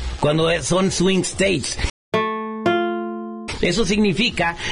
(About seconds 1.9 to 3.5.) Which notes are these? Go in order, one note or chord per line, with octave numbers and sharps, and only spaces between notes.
A3
F4